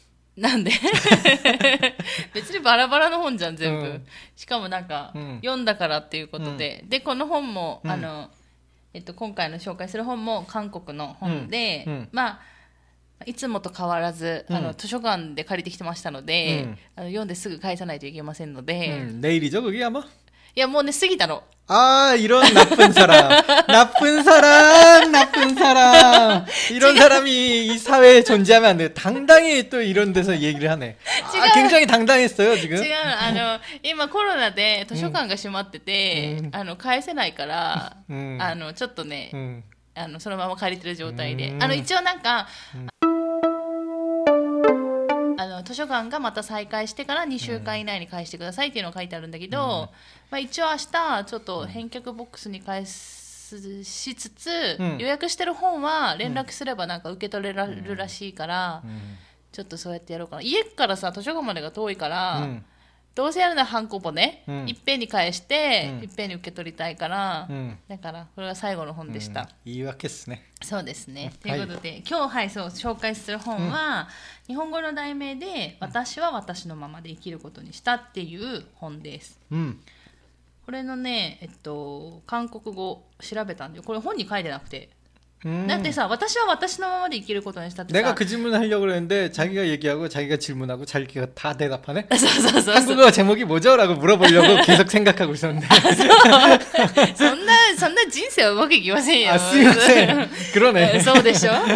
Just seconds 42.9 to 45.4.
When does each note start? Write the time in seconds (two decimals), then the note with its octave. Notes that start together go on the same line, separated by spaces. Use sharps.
43.02 E4 E5
43.43 E4 E5
44.27 D4 D5
44.64 A4
44.68 C4 C5
45.09 D4 D5